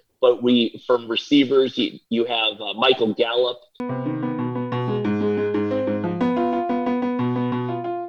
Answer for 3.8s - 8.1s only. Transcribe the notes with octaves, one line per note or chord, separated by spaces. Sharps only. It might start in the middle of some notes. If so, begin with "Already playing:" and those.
Already playing: B3
C3
D#3
B3
B2
B3
B2
G#3
G#2
G#3
G#3
G#2
C4
G#2
F3
B3
F4
F4
B3
B3
B3
B2
B3
B2
F4
F4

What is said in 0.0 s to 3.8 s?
But we from receivers, you, you have uh, Michael Gallup.